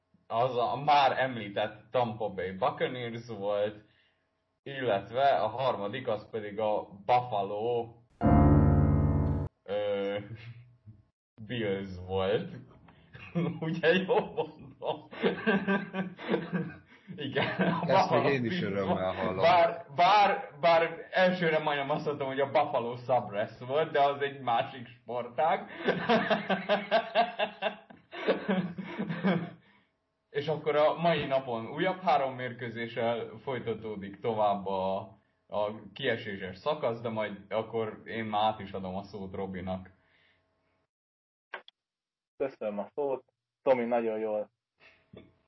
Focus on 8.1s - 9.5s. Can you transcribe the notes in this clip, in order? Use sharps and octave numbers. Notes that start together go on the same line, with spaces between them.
F#1 D2 A2 C4 F5